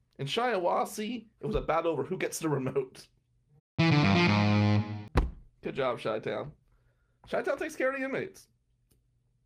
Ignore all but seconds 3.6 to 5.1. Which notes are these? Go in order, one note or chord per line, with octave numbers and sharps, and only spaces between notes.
E3
D3
G2
F3
G#2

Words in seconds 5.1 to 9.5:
Good job, Chi-Town. Chi-Town takes care of the inmates.